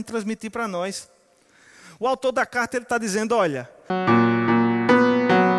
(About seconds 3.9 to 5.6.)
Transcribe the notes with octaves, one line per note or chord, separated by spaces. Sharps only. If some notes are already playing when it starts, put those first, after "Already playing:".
Already playing: F#3
A#2
A#2
B3
F#3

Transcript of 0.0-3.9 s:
transmitir para nós. O autor da carta ele está dizendo, olha,